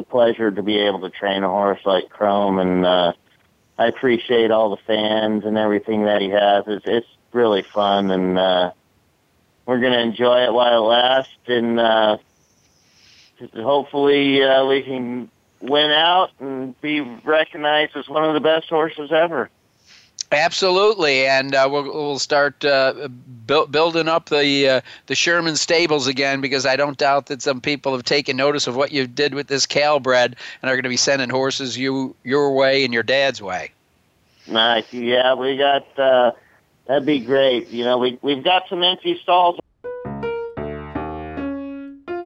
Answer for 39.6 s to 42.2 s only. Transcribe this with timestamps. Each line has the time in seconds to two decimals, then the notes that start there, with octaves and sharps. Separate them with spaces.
39.84 B4
40.05 C#2
40.23 A#4
40.57 D2
40.95 D#2
41.37 C#4
42.08 F4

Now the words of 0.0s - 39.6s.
a pleasure to be able to train a horse like Chrome and I appreciate all the fans and everything that he has. It's, it's really fun, and uh, we're to enjoy it while it lasts, and uh, hopefully uh, we can win out and be recognized as one of the best horses ever. Absolutely, and uh, we'll we'll start uh, bu- building up the uh, the Sherman stables again because I don't doubt that some people have taken notice of what you did with this Calbred and are going to be sending horses you your way and your dad's way. Nice, yeah, we got uh, that'd be great. You know, we we've got some empty stalls